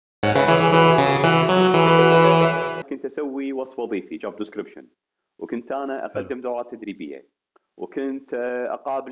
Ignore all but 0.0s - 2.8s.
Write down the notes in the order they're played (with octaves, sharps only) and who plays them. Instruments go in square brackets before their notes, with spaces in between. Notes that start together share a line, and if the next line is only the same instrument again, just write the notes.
[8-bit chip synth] G#2 [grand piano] C#5 F#5
[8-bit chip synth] C#3 [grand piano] B4 E5
[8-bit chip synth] E3 [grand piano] G#4 C#5
[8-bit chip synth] E3 [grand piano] G#4
[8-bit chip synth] E3 [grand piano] F#4 B4
[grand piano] G#4
[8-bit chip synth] C#3
[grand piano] G#4
[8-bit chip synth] E3 [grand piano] F#4 B4
[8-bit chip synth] F#3
[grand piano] F#4
[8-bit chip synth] E3 [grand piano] G#4
[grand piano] F#4 B4
F#4 B4
F#4 B4
G#4 C#5
B4 E5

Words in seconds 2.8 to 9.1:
كنت أسوي وصف وظيفي job description وكنت أنا أقدم دورات تدريبية. وكنت اقابل